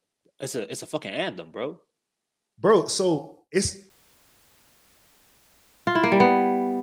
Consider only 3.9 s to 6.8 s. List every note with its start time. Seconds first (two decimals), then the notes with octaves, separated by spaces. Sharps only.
5.87 F4
5.95 E4
6.03 A#3
6.12 G3
6.20 B3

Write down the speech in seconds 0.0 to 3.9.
It's a it's a fucking anthem, bro. Bro, so it's